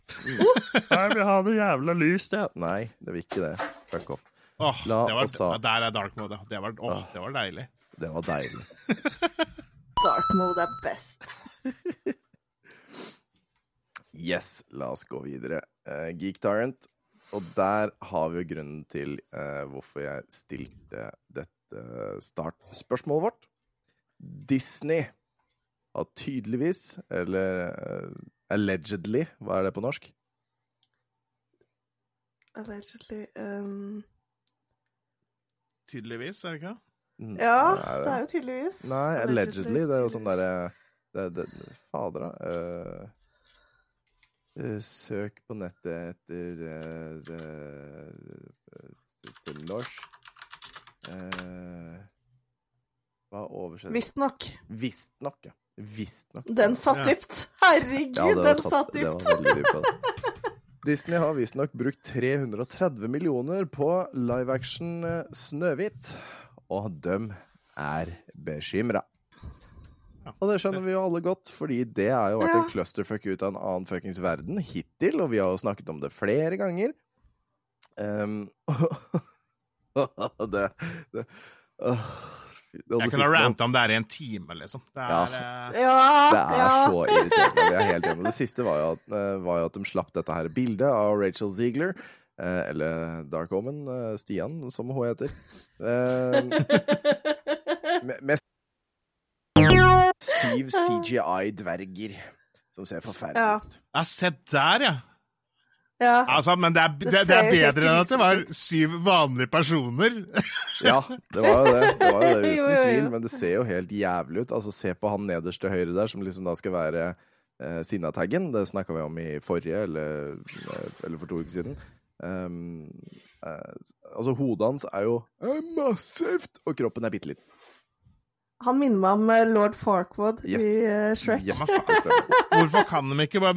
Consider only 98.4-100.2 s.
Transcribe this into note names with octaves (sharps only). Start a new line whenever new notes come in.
G#2 D#3
F1 F#4